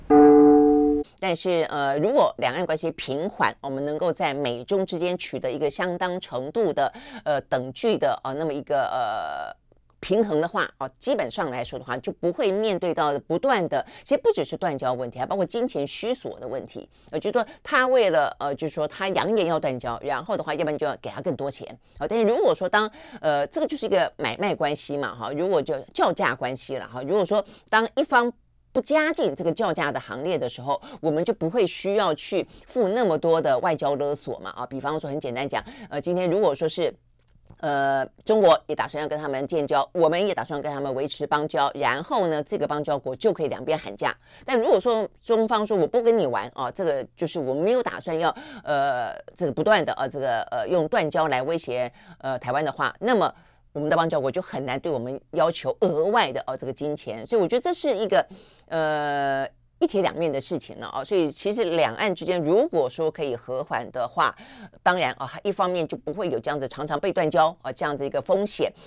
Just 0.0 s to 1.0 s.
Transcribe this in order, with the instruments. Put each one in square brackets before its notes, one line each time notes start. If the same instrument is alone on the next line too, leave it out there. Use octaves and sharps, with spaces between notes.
[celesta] D4 A4 F#5